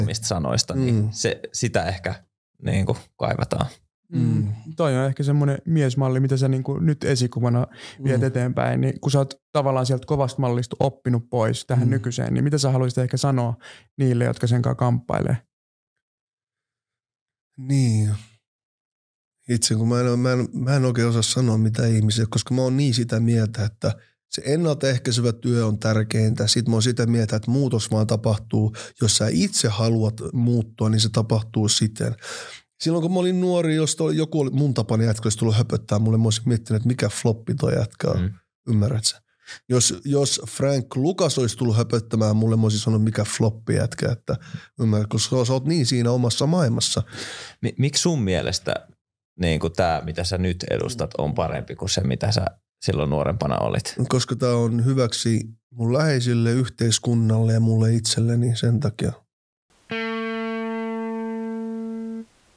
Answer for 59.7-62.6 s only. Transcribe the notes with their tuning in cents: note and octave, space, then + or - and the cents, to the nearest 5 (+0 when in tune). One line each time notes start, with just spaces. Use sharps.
A3 +40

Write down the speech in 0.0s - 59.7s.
omista sanoista, niin mm. se, sitä ehkä niin kuin kaivataan. Mm. mm. Toi on ehkä semmoinen miesmalli, mitä sä niin nyt esikuvana viet mm. eteenpäin, niin kun sä oot tavallaan sieltä kovasta mallista oppinut pois tähän mm. nykyiseen, niin mitä sä haluaisit ehkä sanoa niille, jotka sen kanssa kamppailee? Niin. Itse kun mä en, mä, en, mä en oikein osaa sanoa mitä ihmisiä, koska mä oon niin sitä mieltä, että se ennaltaehkäisevä työ on tärkeintä. Sitten mä oon sitä mieltä, että muutos vaan tapahtuu. Jos sä itse haluat muuttua, niin se tapahtuu siten. Silloin kun mä olin nuori, jos joku oli mun tapani jätkä, olisi tullut höpöttää mulle, mä olisin miettinyt, että mikä floppi toi jätkä on. Mm. Ymmärrät sä? Jos, jos Frank Lukas olisi tullut höpöttämään mulle, mä olisin sanonut, mikä floppi jätkä, että ymmärrät, koska sä oot niin siinä omassa maailmassa. Miksi sun mielestä niin tämä, mitä sä nyt edustat, on parempi kuin se, mitä sä silloin nuorempana olit? Koska tämä on hyväksi mun läheisille, yhteiskunnalle ja mulle itselleni sen takia.